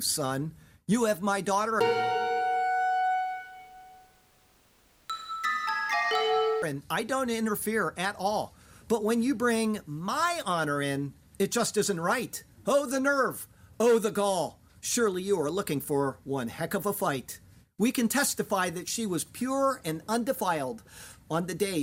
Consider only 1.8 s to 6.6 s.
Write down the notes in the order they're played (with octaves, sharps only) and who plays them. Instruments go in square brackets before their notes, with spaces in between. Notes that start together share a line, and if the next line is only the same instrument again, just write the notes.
[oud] A#4 [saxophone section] F#5
[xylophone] E6
D#6 E6 A6 B6
A5 G#6
F5 G#5 D6 A#6 C7
A4 F#5 E6